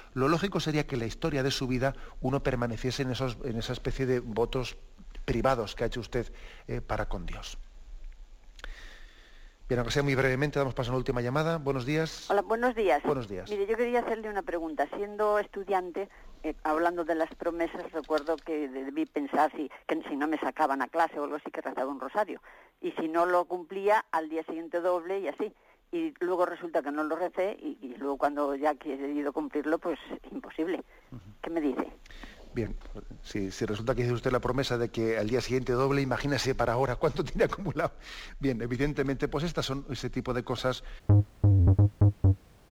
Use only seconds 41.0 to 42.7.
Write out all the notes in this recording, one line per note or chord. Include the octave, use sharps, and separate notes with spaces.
G#2
G#2
G2
F2
G2
G#2
G#2
G2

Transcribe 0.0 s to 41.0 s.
Lo lógico sería que la historia de su vida uno permaneciese en, esos, en esa especie de votos privados que ha hecho usted eh, para con Dios. Bien, aunque sea muy brevemente, damos paso a una última llamada. Buenos días. Hola, buenos días. Buenos días. Mire, yo quería hacerle una pregunta. Siendo estudiante, eh, hablando de las promesas, recuerdo que debí pensar si, que si no me sacaban a clase o algo así, que rezaba un rosario. Y si no lo cumplía, al día siguiente doble y así. Y luego resulta que no lo recé y, luego cuando ya he querido cumplirlo, pues imposible. ¿Qué me dice? Bien, si, resulta que dice usted la promesa de que al día siguiente doble, imagínese para ahora cuánto tiene acumulado. Bien, evidentemente, pues estas son ese tipo de cosas